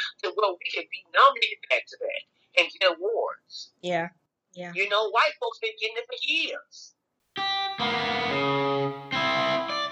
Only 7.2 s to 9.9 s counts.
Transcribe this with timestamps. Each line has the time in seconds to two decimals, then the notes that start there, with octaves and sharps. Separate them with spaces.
7.37 G4
7.80 A#3 B3
8.30 C#3
9.12 C4 E4
9.70 D5